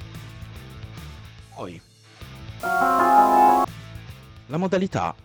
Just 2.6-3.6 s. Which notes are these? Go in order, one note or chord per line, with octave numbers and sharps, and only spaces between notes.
F#3 F5
F#3 C4
E4 F4 G#4
G#3
F#5 A5
E4 C#5 E5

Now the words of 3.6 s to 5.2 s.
la modalità